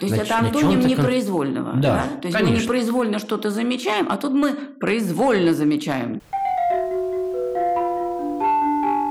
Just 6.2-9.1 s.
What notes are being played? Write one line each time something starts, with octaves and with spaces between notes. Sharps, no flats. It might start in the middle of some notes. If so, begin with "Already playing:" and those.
G5
F#5
F5
F#4 E5
F#4
F#4
B4
F4 F5
F4 B5
F4
D4
G4 A5
D4
G4 G#5